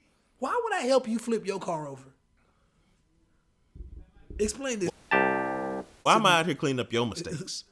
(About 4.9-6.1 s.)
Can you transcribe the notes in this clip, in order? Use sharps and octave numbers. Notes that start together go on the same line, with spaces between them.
C2 G4 A5